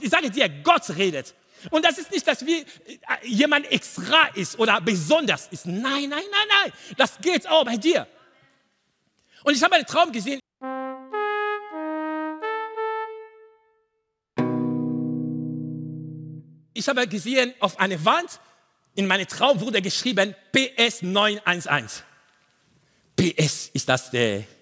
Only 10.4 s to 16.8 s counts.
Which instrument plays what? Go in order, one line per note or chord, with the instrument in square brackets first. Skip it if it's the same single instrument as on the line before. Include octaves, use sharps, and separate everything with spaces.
[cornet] C4
G#4
D#4
A4
A4
[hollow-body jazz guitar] B2 D#3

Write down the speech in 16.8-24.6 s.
Ich habe gesehen auf einer Wand, in meinem Traum wurde geschrieben PS 911. PS, ist das die